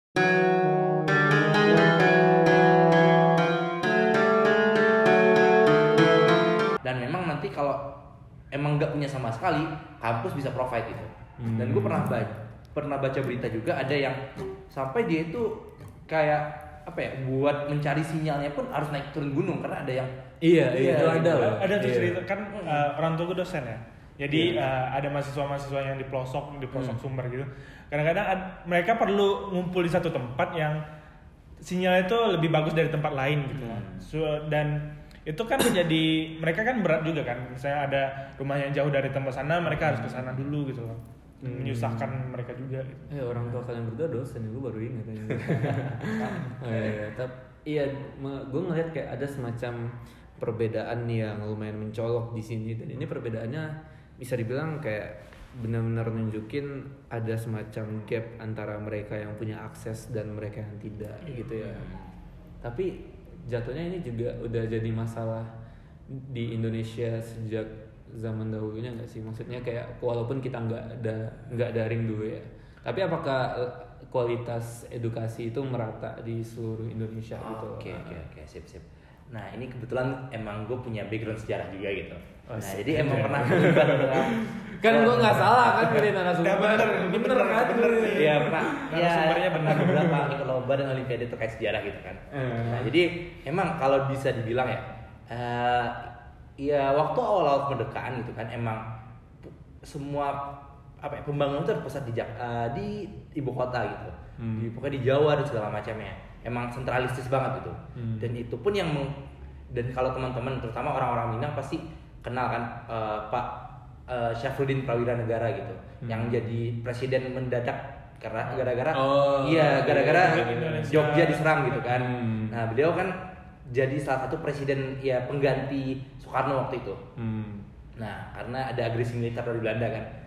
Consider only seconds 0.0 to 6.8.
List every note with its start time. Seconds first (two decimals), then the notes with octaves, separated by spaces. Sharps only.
0.16 E3 F#3
0.62 D#3
1.08 D3 G3
1.31 G#3
1.39 D#3
1.54 G#3
1.69 E3
1.77 G3
2.00 E3 F#3
2.46 F#3
2.92 F#3
3.38 F3
3.83 F#3 A3
4.14 G3
4.45 G#3
4.75 G3
5.06 F#3
5.36 F#3
5.66 D#3
5.98 E3
6.28 F3
6.59 G3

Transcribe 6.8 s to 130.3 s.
Dan memang nanti kalau emang nggak punya sama sekali kampus bisa provide itu dan gue pernah baca pernah baca berita juga ada yang sampai dia itu kayak apa ya buat mencari sinyalnya pun harus naik turun gunung karena ada yang Iya, iya, itu gitu. ada loh. ada tuh Iya. cerita kan uh, orang tua gue dosen ya. Jadi uh, ada mahasiswa-mahasiswa yang di pelosok di pelosok sumber gitu. Kadang-kadang ad- mereka perlu ngumpul di satu tempat yang sinyalnya itu lebih bagus dari tempat lain gitu. So, dan itu kan menjadi mereka kan berat juga kan. Misalnya ada rumah yang jauh dari tempat sana mereka harus ke sana dulu gitu loh menyusahkan mereka juga gitu. Eh orang tua kalian berdua dosen, gue baru ingat aja. oh, iya, tapi iya, gue ngeliat kayak ada semacam perbedaan yang lumayan mencolok di sini dan ini perbedaannya bisa dibilang kayak benar-benar nunjukin ada semacam gap antara mereka yang punya akses dan mereka yang tidak gitu ya. Tapi jatuhnya ini juga udah jadi masalah di Indonesia sejak zaman dahulunya nggak sih? Maksudnya kayak walaupun kita nggak ada nggak daring dulu ya. Tapi apakah kualitas edukasi itu merata di seluruh Indonesia gitu? Oke oke oke sip sip. Nah ini kebetulan emang gue punya background sejarah juga gitu. Oh, nah jadi emang pernah Kan gue nggak salah kan pilih narasumber. Bener, bener kan? bener. Iya pernah. Narasumbernya benar. beberapa lomba dan olimpiade terkait sejarah gitu kan. Eh. Nah jadi emang kalau bisa dibilang ya, eh ya waktu awal-awal kemerdekaan gitu kan emang semua apa ya, pembangunan itu terpusat di eh, di ibu kota gitu. Hmm. Di pokoknya di Jawa dan segala macamnya. Emang sentralistis banget gitu. Hmm. Dan itu pun yang meng- dan kalau teman-teman terutama orang-orang Minang pasti kenal kan eh, Pak eh, Syafruddin Prawira Negara gitu Hmm. yang jadi presiden mendadak karena gara-gara Oh, iya gara-gara. Jogja diserang gitu kan. Hmm. Nah, beliau kan jadi salah satu presiden ya pengganti Soekarno waktu itu. Hmm. Nah, karena ada agresi militer dari Belanda kan.